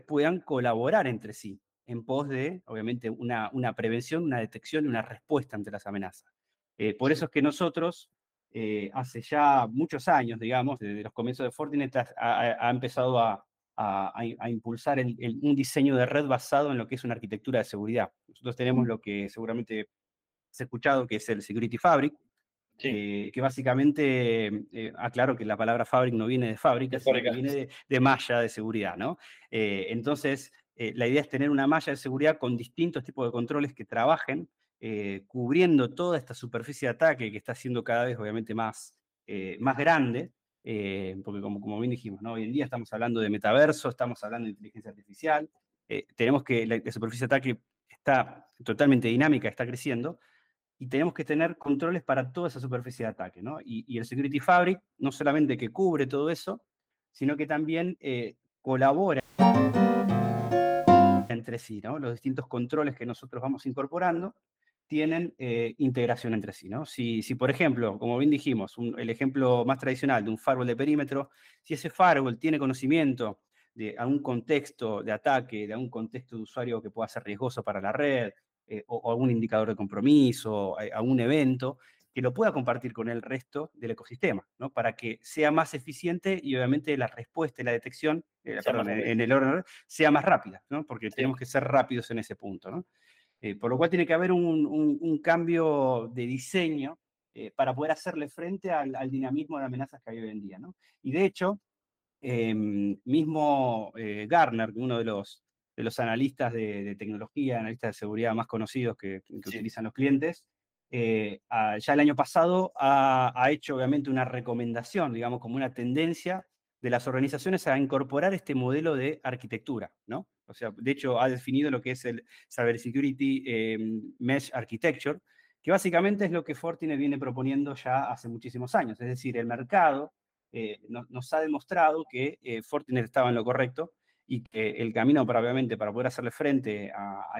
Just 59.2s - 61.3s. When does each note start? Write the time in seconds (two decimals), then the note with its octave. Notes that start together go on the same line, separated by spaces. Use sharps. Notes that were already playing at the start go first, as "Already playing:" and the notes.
59.38 F#3 A#3 A4 G5 G#5 A#5
59.54 G#2 B2 C4 D5
59.73 G3 A#3 B3
60.09 D2 A#2
60.51 F4 C#5
60.87 G2 C4 E4 F4 C5 F5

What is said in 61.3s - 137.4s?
entre sí, ¿no? Los distintos controles que nosotros vamos incorporando tienen eh, integración entre sí, ¿no? Si, si, por ejemplo, como bien dijimos, el ejemplo más tradicional de un firewall de perímetro, si ese firewall tiene conocimiento de algún contexto de ataque, de algún contexto de usuario que pueda ser riesgoso para la red, eh, o, algún indicador de compromiso, algún evento, que lo pueda compartir con el resto del ecosistema, ¿no? Para que sea más eficiente y obviamente la respuesta y la detección, eh, perdón, en, el orden sea más rápida, ¿no? Porque tenemos que ser rápidos en ese punto, ¿no? Eh, por lo cual tiene que haber un, cambio de diseño eh, para poder hacerle frente al, dinamismo de amenazas que hay hoy en día, ¿no? Y de hecho, em, mismo Garner, uno de los, de los analistas de, tecnología, analistas de seguridad más conocidos que, utilizan los clientes, eh, ya el año pasado ha, hecho obviamente una recomendación, digamos, como una tendencia de las organizaciones a incorporar este modelo de arquitectura, ¿no? O sea, de hecho ha definido lo que es el Cybersecurity eh, Mesh Architecture, que básicamente es lo que Fortinet viene proponiendo ya hace muchísimos años. Es decir, el mercado eh, nos ha demostrado que Fortinet estaba en lo correcto y que el camino para, obviamente, para poder hacerle frente a,